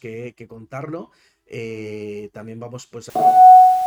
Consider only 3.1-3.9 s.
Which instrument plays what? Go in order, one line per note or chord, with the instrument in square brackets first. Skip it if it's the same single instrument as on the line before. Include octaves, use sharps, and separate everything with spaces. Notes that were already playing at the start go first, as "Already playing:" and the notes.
[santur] F#5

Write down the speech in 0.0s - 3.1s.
que, contarlo. Eh, también vamos pues